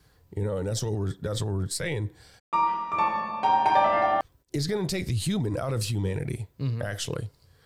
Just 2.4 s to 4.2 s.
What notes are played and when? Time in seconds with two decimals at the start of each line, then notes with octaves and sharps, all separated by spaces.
2.53 A#5 D6
2.92 D6
2.98 A5 C#6
3.43 G5 A#5
3.66 G5 A#5
3.75 D5
3.84 E5
3.93 F5
4.02 G5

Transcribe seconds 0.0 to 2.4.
you know, and that's what we're that's what we're saying.